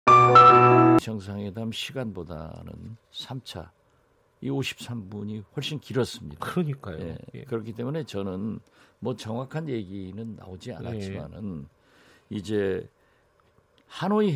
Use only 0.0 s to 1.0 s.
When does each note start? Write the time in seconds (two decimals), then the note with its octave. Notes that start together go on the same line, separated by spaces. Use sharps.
0.07 B2 D6
0.28 B3
0.35 E6
0.50 B2
0.71 E4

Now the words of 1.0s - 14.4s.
정상회담 시간보다는 3차 이 53분이 훨씬 길었습니다. 그러니까요. 예, 예. 그렇기 때문에 저는 뭐 정확한 얘기는 나오지 않았지만은 예. 이제 하노이